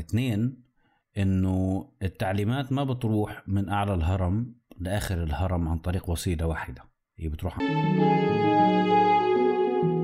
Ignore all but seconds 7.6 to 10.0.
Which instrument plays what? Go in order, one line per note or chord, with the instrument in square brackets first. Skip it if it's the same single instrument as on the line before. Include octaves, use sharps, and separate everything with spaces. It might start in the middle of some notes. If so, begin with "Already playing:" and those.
Already playing: [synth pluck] C#4 [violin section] A4
[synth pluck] D#3
F#3
[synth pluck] D#4 [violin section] G#4
[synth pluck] E3
A2
D#4
F#3
B3
A4
A4
F#4
B3
F#4
B3
E3